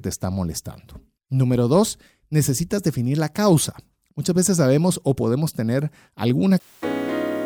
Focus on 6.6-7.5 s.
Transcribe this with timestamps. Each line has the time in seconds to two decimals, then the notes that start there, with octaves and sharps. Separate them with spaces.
6.82 G#2 E3 G#3 B3 C#4
7.08 D#4 F4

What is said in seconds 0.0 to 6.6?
te está molestando. Número dos, necesitas definir la causa. Muchas veces sabemos o podemos tener alguna